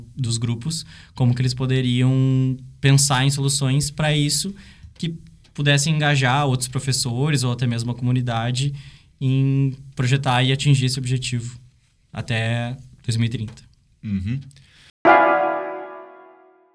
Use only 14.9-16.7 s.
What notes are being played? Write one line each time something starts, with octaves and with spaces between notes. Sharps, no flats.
E4 F#4 D5 F5 F#5 G#5